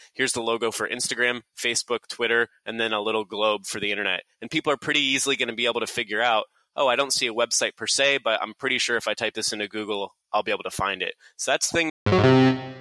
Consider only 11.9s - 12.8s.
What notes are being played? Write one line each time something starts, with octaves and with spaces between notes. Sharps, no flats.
G#2
F#3
G#2
C3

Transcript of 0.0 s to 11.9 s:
Here's the logo for Instagram, Facebook, Twitter, and then a little globe for the internet. And people are pretty easily going to be able to figure out, oh, I don't see a website per se, but I'm pretty sure if I type this into Google, I'll be able to find it. So that's thing